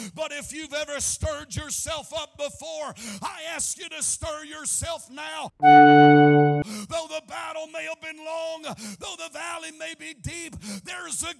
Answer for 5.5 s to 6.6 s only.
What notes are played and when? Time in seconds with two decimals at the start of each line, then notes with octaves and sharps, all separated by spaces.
5.63 D3 F#5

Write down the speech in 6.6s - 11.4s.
Though the battle may have been long, though the valley may be deep, there's a